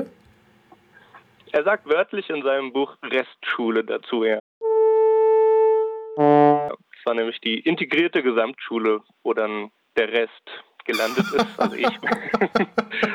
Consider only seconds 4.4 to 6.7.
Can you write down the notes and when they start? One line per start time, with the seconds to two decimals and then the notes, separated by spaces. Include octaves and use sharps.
4.64 A4
6.18 D3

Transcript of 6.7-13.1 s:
Das war nämlich die integrierte Gesamtschule, wo dann der Rest gelandet ist, also ich.